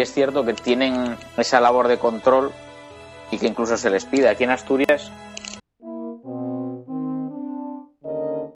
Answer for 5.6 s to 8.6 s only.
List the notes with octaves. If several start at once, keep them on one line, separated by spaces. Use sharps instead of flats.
A#3 E4
B2 C4
D#3 C4
C4 D4
D#2 D3 C#4 A#4 D#5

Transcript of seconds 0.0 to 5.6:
es cierto que tienen esa labor de control y que incluso se les pide. Aquí en Asturias